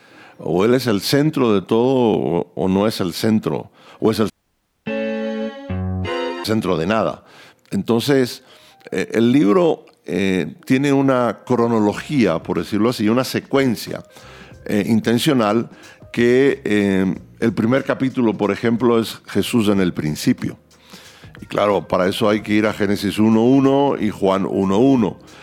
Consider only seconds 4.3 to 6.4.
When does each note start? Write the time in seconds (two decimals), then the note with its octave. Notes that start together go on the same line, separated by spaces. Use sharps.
4.87 A3 C#4
5.70 F#2
6.05 C4 F4 G#4 B4 A#5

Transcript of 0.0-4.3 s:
O Él es el centro de todo o, no es el centro, o es el